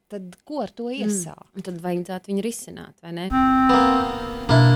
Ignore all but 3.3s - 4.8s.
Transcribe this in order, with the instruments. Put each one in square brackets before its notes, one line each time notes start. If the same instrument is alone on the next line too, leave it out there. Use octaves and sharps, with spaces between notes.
[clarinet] C4 [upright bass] E4
[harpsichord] A#3 B3
[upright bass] B2 [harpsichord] A#3 E4 [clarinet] D4